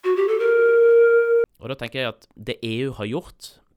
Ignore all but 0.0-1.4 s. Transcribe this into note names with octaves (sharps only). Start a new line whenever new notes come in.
F#4
G4
A4
A#4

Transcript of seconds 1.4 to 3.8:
Og da tenker jeg at det EU har gjort